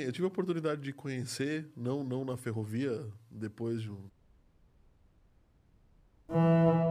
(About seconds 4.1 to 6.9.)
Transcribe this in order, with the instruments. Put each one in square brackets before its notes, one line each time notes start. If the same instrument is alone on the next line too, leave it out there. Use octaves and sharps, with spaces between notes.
[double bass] E3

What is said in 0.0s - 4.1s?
eu tive a oportunidade de conhecer, não não na ferrovia, depois de,